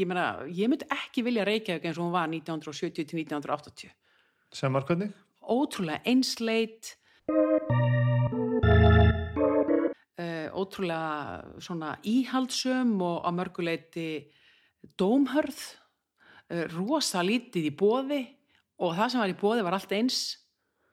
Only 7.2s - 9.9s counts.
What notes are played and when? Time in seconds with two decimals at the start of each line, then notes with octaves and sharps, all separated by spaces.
7.29 D#4 C5 D#5
7.70 B2 D5 A#5
8.32 B3 A4
8.63 E2 A2 G#4 E5 F5 A6
9.36 D4 A4 C5 C#5 D#5
9.68 D4 E4 A#4 B4 C#5